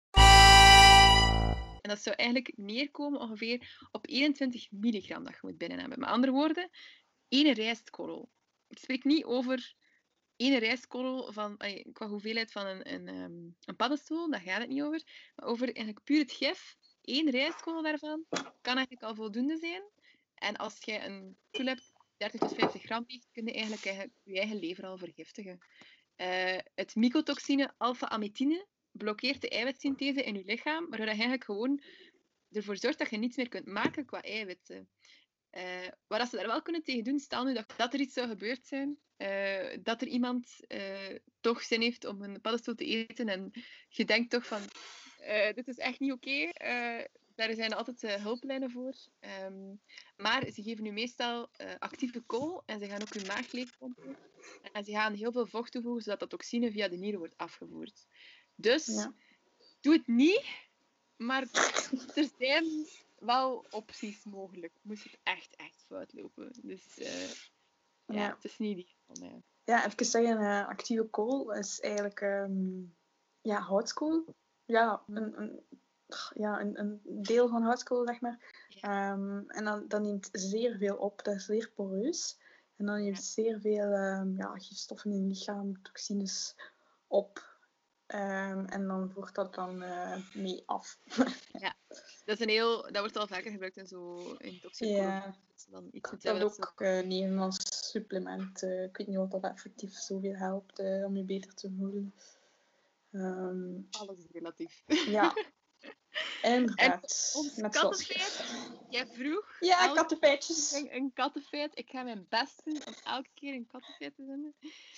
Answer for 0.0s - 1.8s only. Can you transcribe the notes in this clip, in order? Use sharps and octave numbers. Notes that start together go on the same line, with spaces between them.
A1 G4 B5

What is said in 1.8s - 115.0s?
En dat zou eigenlijk neerkomen ongeveer op 21 milligram dat je moet binnen hebben. Met andere woorden, één rijstkorrel. Ik spreek niet over één rijstkorrel van, qua hoeveelheid van een, een, um, een paddenstoel, daar gaat het niet over. Maar over eigenlijk puur het gif. Eén rijstkorrel daarvan kan eigenlijk al voldoende zijn. En als je een stoel hebt 30 tot 50 gram weegt, kun je eigenlijk, je eigen lever al vergiftigen. Uh, het mycotoxine alpha-amitine blokkeert de eiwitsynthese in je lichaam, waardoor je eigenlijk gewoon ervoor zorgt dat je niets meer kunt maken qua eiwitten. Uh, wat ze daar wel kunnen tegen doen, stel nu dat, dat er iets zou gebeurd zijn, uh, dat er iemand toch zin heeft om een paddenstoel te eten en je denkt toch van, dit is echt niet oké. Daar zijn altijd uh, hulplijnen voor. Um, maar ze geven nu meestal uh, actieve kool en ze gaan ook hun maag leegpompen. En ze gaan heel veel vocht toevoegen, zodat dat toxine via de nieren wordt afgevoerd. Dus ja. doe het niet, maar er zijn wel opties mogelijk. Moest het echt, echt fout lopen. Dus uh, ja, ja, het is niet die mij. Ja, even zeggen, actieve kool is eigenlijk um, ja, houtskool. Ja, een, een ja, een, een deel van houtskool, zeg maar. Um, en dan, dat neemt zeer veel op, dat is zeer poreus. En dan neemt zeer veel um, ja, gifstoffen in het lichaam, toxines op. Um, en dan voert dat dan uh, mee af. ja, dat, is een heel, dat wordt al vaker gebruikt in, zo, in ja. dan iets dat hebben ook uh, nemen als supplement. Uh, ik weet niet of dat effectief zoveel helpt om je beter te voelen. Alles is relatief. Ja, En ons kattenfeit, jij vroeg... Ja, kattenfeitjes. Een, een kattenfeit. Ik ga mijn best doen om elke keer een kattenfeit te vinden.